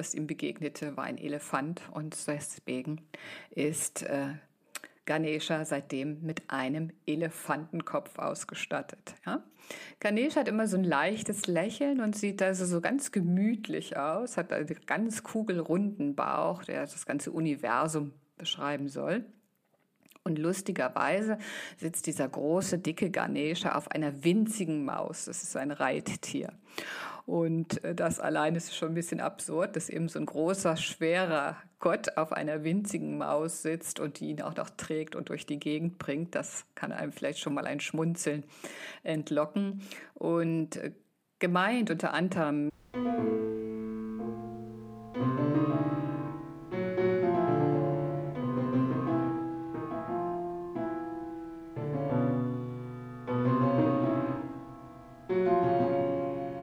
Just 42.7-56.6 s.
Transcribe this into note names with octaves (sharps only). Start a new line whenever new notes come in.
B3
A#3
A2 A3
A#2 A#3
B3
C3 C4
D3 D4
D#3 D#4
E3 E4
F#3 F#4
F#3 F#4
F3 F4
E3 E4
D3 D4
D3 D4
C#3 C#4
B3
C3 C4
C3 C4
C3 C4
D#3 D#4
E3 E4
D#3 D#4
E3 E4
F3 F4
E3 E4
D3 D4
C#3 C#4
B2 B3
B2 B3
C3 C4
C#3 C#4
D#3 D#4
E3 E4
F#3 F#4
F3 F4
C#3 C#4
C#3 C#4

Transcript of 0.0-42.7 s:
was ihm begegnete, war ein Elefant. Und deswegen ist äh, Ganesha seitdem mit einem Elefantenkopf ausgestattet. Ja? Ganesha hat immer so ein leichtes Lächeln und sieht also so ganz gemütlich aus, hat einen ganz kugelrunden Bauch, der das ganze Universum beschreiben soll. Und lustigerweise sitzt dieser große, dicke Ganesha auf einer winzigen Maus. Das ist ein Reittier. Und äh, das allein ist schon ein bisschen absurd, dass eben so ein großer, schwerer Gott auf einer winzigen Maus sitzt und die ihn auch noch trägt und durch die Gegend bringt. Das kann einem vielleicht schon mal ein Schmunzeln entlocken. Und äh, Gemeint unter anderem